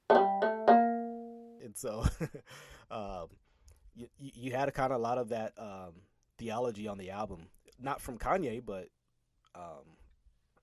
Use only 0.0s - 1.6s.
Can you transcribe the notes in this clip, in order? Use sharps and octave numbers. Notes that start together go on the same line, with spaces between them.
A3
G3
A3
A#3